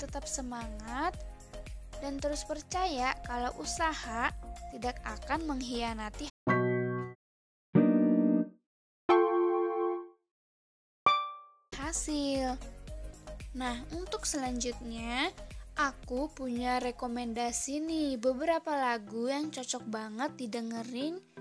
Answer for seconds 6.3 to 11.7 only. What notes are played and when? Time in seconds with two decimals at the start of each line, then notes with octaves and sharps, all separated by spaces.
6.47 B2 F#3 C#6 G6 B6
7.75 F#3 A#3 B3 D4 D#4
9.09 F4 A4 G5 C6 C#6
11.06 D6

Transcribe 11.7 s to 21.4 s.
hasil. Nah, untuk selanjutnya, aku punya rekomendasi nih beberapa lagu yang cocok banget didengerin